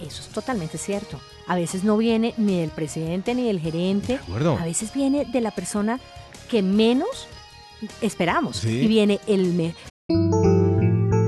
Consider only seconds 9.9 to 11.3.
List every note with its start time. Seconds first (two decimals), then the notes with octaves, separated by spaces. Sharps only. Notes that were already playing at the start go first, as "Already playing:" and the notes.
10.09 G2 F3 E4
10.32 A4
10.43 G2 F3 G4
10.78 A2 F3
11.11 A2 F3 A4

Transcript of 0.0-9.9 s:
Eso es totalmente cierto. A veces no viene ni del presidente ni del gerente, a veces viene de la persona que menos esperamos. Y viene el,